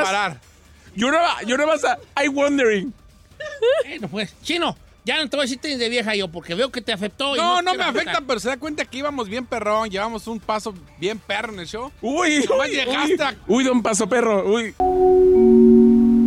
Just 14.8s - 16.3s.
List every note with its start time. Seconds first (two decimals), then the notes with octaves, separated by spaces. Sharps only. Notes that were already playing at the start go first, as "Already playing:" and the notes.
Already playing: C#4 F#4 F#5
14.94 F#4
15.35 A#3
15.76 C#4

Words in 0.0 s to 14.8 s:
parar. Yo no, yo no vas a I wondering. Bueno, pues, chino, ya no te voy a decir tenis de vieja yo, porque veo que te afectó. y No, no me afecta, afectar. pero se da cuenta que íbamos bien perrón, llevamos un paso bien perro en el show. Uy, uy, llegaste a- uy, don Paso Perro, uy.